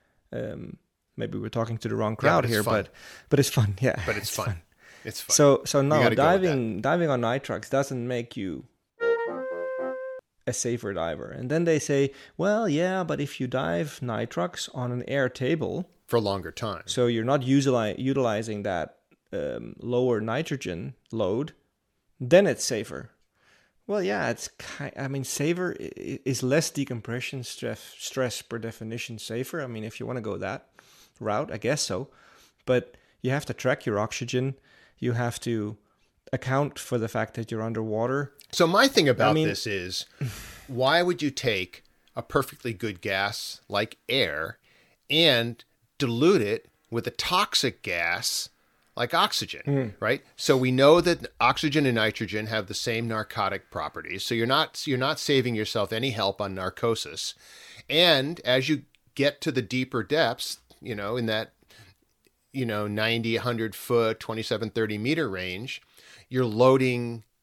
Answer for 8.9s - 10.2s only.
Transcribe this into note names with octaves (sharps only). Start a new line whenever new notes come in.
C2 A#4
A#4
A#2 F3 C4
C5
F2
C3 F3 C4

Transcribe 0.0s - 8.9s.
Um, maybe we're talking to the wrong crowd but here, fun. but but it's fun. Yeah, but it's, fun. It's fun. So so no, gotta go with diving diving on nitrox doesn't make you